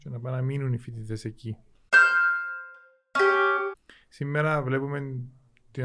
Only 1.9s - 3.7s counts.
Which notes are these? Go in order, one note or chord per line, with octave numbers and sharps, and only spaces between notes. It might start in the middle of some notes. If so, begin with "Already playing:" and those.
C5 F6 G6
C#4 G4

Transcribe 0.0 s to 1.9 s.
και να πάνε να μείνουν οι φοιτητές εκεί.